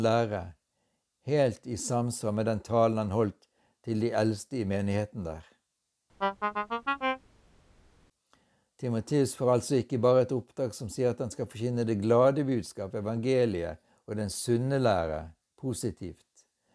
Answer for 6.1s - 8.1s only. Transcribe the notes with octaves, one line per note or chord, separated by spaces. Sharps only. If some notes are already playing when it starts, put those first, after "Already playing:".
G3
G#3
G#3
A#3
C#4
C4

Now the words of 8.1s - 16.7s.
Timoteus får altså ikke bare et oppdrag som sier at han skal forkynne det glade budskap, evangeliet og den sunne lære, positivt,